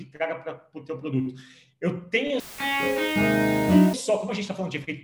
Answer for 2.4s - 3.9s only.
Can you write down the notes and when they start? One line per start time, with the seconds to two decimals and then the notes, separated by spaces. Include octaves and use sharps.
2.60 C#4
2.80 G#4 C5
2.97 D#4
3.15 D#2 C3 G#3
3.68 F#3 D4 E4